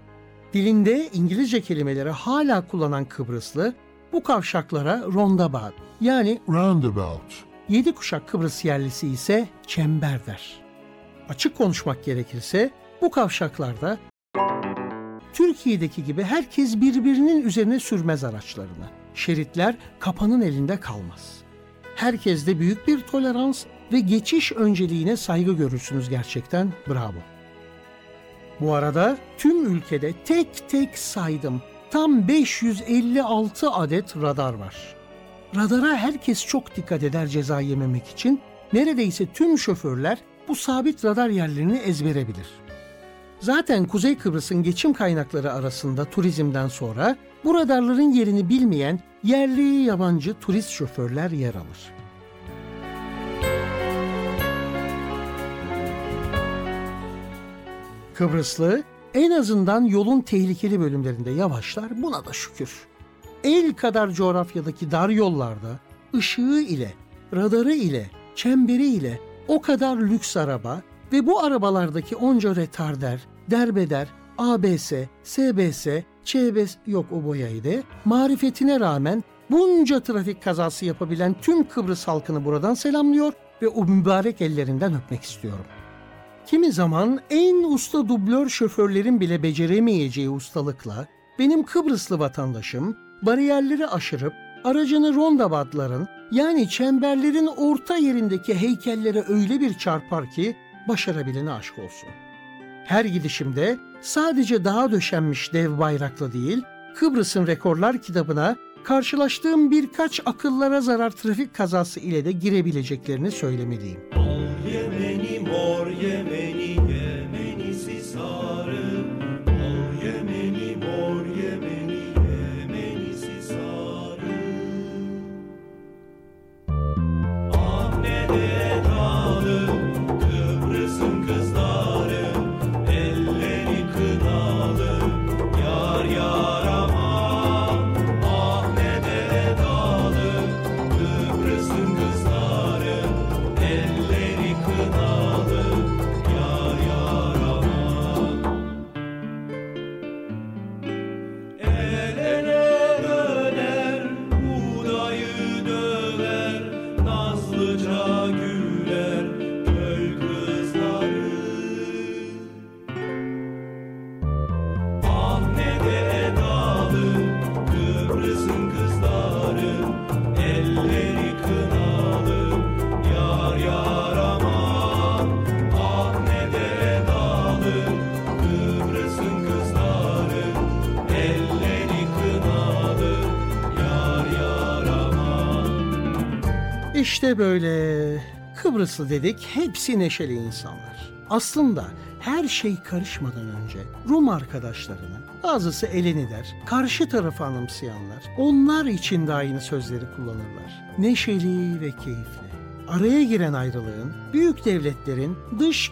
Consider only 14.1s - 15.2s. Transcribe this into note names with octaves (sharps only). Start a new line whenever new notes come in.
G2 B2 G4 D5 G5 B5
A2 C3
G2 B2
G2 B2
A2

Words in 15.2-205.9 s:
Türkiye'deki gibi herkes birbirinin üzerine sürmez araçlarını. Şeritler kapanın elinde kalmaz. Herkeste büyük bir tolerans ve geçiş önceliğine saygı görürsünüz gerçekten. Bravo. Bu arada tüm ülkede tek tek saydım. Tam 556 adet radar var. Radara herkes çok dikkat eder ceza yememek için. Neredeyse tüm şoförler bu sabit radar yerlerini ezbere bilir. Zaten Kuzey Kıbrıs'ın geçim kaynakları arasında turizmden sonra bu radarların yerini bilmeyen yerli yabancı turist şoförler yer alır. Kıbrıslı en azından yolun tehlikeli bölümlerinde yavaşlar buna da şükür. El kadar coğrafyadaki dar yollarda ışığı ile, radarı ile, çemberi ile o kadar lüks araba ve bu arabalardaki onca retarder, derbeder, ABS, SBS, ÇBS yok o boyaydı. Marifetine rağmen bunca trafik kazası yapabilen tüm Kıbrıs halkını buradan selamlıyor ve o mübarek ellerinden öpmek istiyorum. Kimi zaman en usta dublör şoförlerin bile beceremeyeceği ustalıkla benim Kıbrıslı vatandaşım bariyerleri aşırıp aracını rondabatların yani çemberlerin orta yerindeki heykellere öyle bir çarpar ki başarabilene aşk olsun. Her gidişimde sadece dağa döşenmiş dev bayrakla değil, Kıbrıs'ın rekorlar kitabına karşılaştığım birkaç akıllara zarar trafik kazası ile de girebileceklerini söylemeliyim. Yemeni mor Yemeni İşte böyle Kıbrıslı dedik hepsi neşeli insanlar. Aslında her şey karışmadan önce Rum arkadaşlarını, bazısı elini der, karşı tarafı anımsayanlar, onlar için de aynı sözleri kullanırlar. Neşeli ve keyifli. Araya giren ayrılığın, büyük devletlerin, dış